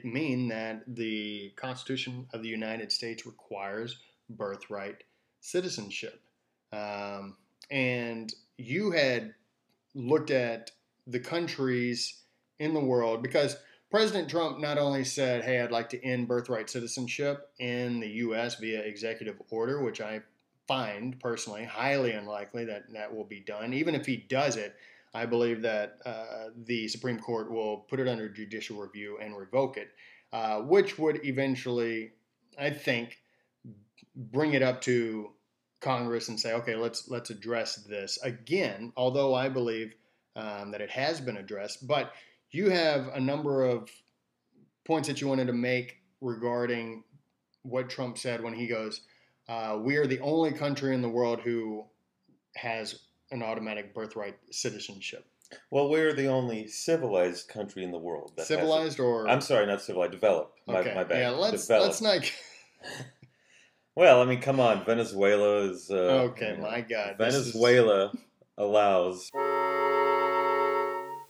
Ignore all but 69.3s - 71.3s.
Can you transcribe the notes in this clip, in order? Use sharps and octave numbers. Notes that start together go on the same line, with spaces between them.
C#3 F#4 G#4 A4 A#5